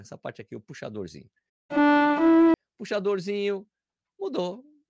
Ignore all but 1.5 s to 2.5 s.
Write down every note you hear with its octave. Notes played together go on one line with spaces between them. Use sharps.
D4
E4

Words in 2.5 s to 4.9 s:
Puxadorzinho mudou.